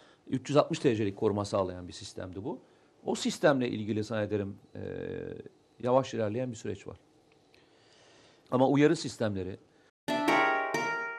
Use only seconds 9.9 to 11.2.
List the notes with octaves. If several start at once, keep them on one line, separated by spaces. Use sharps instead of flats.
D4 E5
G#3 G4 A#4 C#5
A#4